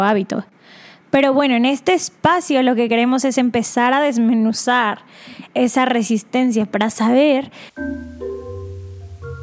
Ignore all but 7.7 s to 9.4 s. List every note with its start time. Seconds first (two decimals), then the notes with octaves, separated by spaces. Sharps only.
7.77 D#2 B3 C#4 E4 D5 G6
8.20 G4 A#4 B4 C6
8.41 F#2
9.01 E2
9.22 C3 A#4 F6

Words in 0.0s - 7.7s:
hábito. Pero bueno, en este espacio lo que queremos es empezar a desmenuzar esa resistencia para saber